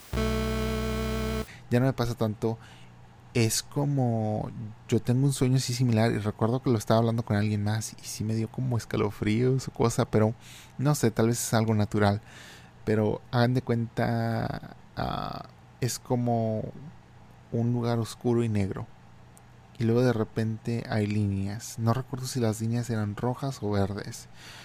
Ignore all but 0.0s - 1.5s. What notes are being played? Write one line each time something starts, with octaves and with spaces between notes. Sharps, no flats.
B1 A3